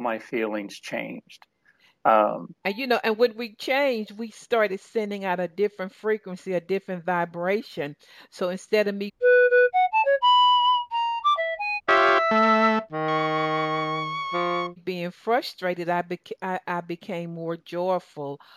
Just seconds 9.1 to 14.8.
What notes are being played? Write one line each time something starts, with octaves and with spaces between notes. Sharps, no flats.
B4
B4
F#5
A5
C#5
B5
A#5
D6
E5
G#5
F4 G4 C#5 E5
A3
D#3
C#6
F3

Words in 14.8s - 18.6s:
being frustrated, I, beca- I, I became more joyful,